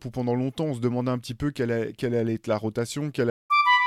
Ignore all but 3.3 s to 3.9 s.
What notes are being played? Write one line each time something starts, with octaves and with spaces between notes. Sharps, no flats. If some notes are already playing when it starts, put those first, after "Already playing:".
D6
B5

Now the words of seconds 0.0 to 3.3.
où pendant longtemps on se demandait un petit peu quelle, allait être la rotation, quelle